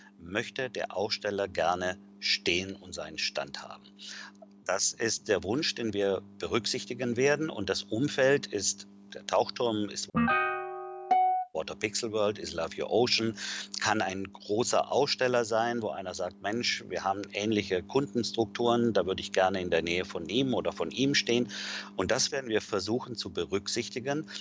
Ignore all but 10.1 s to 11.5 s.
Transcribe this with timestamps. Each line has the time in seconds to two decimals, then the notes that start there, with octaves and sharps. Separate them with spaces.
10.15 E2 A#3
10.28 F#4 D#5 G5
11.11 F#5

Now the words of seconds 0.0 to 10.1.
möchte der Aussteller gerne stehen und seinen Stand haben. Das ist der Wunsch, den wir berücksichtigen werden und das Umfeld ist der Tauchturm ist